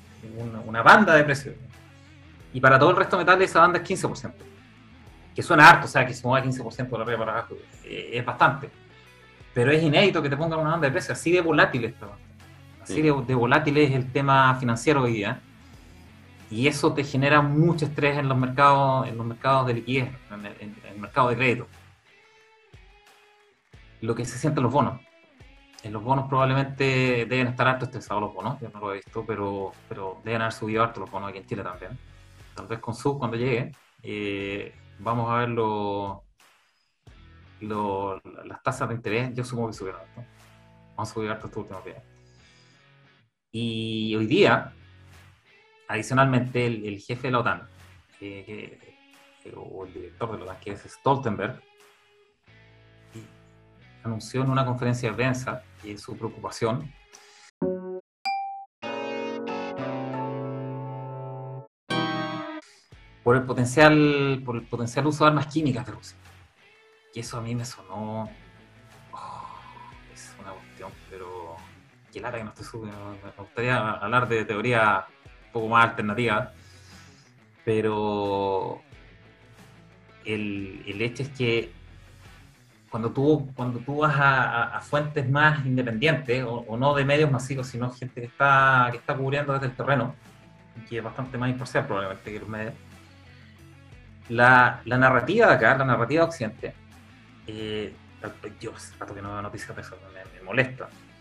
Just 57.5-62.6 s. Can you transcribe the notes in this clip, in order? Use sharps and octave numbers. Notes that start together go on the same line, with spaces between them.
F#3
G5
A#2 C#3 D#4 B4
F#3 G#4 B4 A5
C3 E4 D5
A4 C#5
B2 E3 G3 D#4 E4 G5 C#6